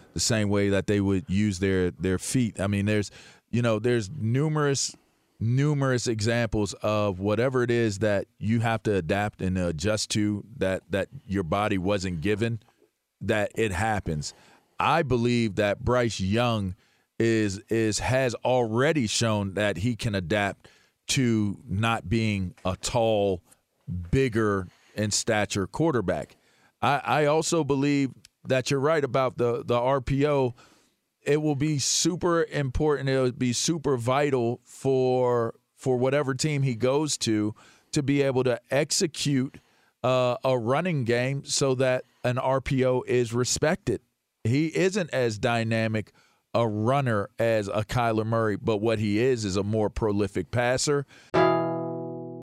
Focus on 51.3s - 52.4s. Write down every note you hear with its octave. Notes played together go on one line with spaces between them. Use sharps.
B2 E3 G#4 F5